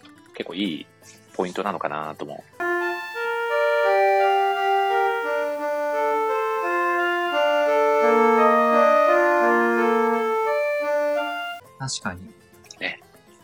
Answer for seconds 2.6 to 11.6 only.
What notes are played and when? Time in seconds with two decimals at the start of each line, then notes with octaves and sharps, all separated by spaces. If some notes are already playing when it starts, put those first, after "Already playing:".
Already playing: F4
2.81 A5
3.15 A#4
3.50 D5
3.84 G4
4.19 F5
4.55 G4
4.90 A#4
5.24 D4
5.59 D4
5.93 A4
6.29 C5
6.63 F4
6.98 F5
7.32 D4
7.67 A4
8.02 A#3
8.37 D#5
8.72 D4
9.07 F4
9.41 A#3
9.77 A4
10.11 A4
10.46 D5
10.81 D4
11.16 F5